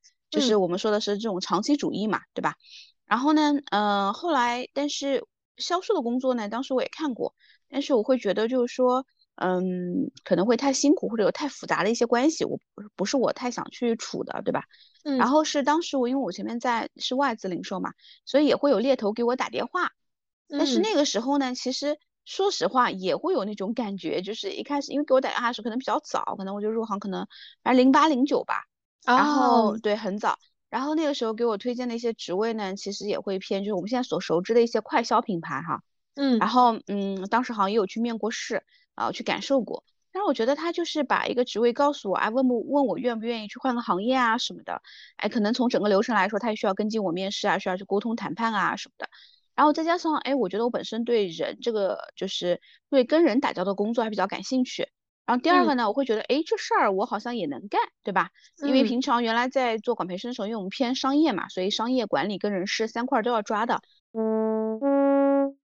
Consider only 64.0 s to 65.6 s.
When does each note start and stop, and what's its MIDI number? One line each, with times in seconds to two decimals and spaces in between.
64.16 64.74 57
64.82 65.44 61